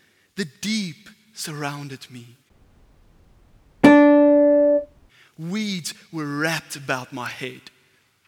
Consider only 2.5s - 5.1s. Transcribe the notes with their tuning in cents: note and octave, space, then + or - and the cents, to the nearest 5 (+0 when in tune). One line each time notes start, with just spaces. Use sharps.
D4 -15